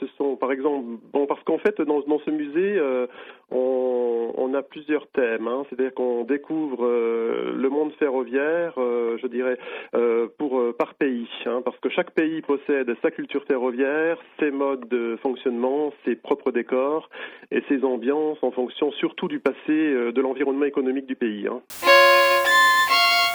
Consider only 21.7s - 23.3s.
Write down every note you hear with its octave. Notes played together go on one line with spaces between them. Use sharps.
F4 C#5
C6 A6
F5 C#6